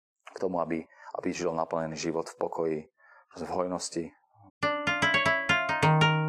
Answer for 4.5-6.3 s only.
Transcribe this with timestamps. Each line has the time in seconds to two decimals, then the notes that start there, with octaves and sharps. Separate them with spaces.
4.63 D4
4.87 F4
5.02 E4
5.14 C#5
5.26 E4
5.49 F4
5.69 D#4
5.83 D#3
6.01 A#4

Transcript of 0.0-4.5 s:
k tomu, aby, aby žil naplnený život v pokoji, v hojnosti,